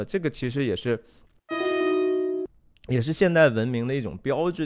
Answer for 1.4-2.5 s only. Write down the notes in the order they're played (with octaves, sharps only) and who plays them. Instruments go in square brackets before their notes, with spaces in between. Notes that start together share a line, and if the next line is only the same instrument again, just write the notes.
[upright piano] E4 [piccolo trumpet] D#5
[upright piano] F#4
E4
D#4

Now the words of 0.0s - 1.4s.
这个其实也是，